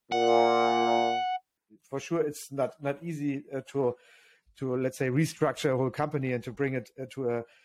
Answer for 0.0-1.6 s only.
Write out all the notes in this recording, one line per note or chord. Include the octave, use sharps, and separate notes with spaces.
A#2 F#5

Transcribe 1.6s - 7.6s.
For sure, it's not not easy uh, to to let's say restructure a whole company and to bring it uh, to a